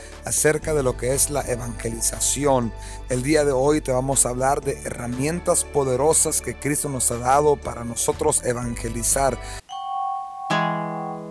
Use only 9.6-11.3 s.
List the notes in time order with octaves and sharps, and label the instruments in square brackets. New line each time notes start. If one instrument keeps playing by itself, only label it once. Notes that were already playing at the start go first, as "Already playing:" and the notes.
[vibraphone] F#5 G5 C#6
[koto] E3 G#3 G#4